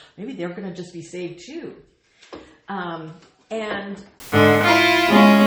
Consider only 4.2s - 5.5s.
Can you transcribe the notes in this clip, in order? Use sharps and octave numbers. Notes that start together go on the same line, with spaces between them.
G#2 D3
E4 F4
G#3 C#4